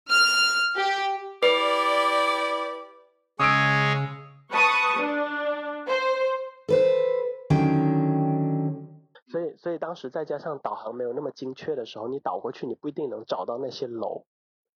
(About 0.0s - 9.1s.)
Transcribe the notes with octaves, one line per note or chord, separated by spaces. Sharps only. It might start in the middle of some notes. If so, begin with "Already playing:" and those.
F6
G4
E4 G4 B4 D5
C#3 G#3 C#5 D#6 E6 D7
B4 A5 C#6 D#6
D4
C5
A4 B4 C5
D3 D#3 F#3 C#4 G5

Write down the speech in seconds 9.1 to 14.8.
所以所以当时再加上导航没有那么精确的时候，你导过去你不一定能找到那些楼。